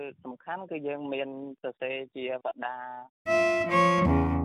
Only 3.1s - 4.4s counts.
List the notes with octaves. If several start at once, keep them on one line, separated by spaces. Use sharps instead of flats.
F4 E5
F3 C#5
E2 C#3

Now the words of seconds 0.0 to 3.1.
សំខាន់គឺយើងមានសរសេរជាបដា